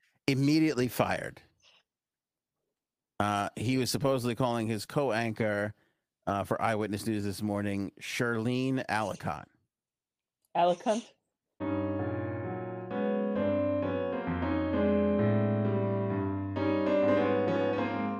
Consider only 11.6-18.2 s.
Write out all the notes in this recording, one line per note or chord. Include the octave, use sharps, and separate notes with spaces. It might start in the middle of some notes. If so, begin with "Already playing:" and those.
Already playing: G2 G3 C#4 D#4
A#2
F#3
G#3 B3 C#4
G2 C4 D4
F#3 B3 C#4
A#3 C4
F2
C#4 D#4
G#3 C4 D4
A2
G3
G2
G3 C#4 D#4
C4 D4
G#2
C4
B3 C#4
F3 B3 C#4
C#4
A#3 C4
G#3